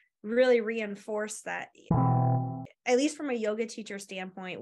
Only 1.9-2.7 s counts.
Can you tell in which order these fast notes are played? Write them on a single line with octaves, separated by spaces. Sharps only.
E3 B2 C4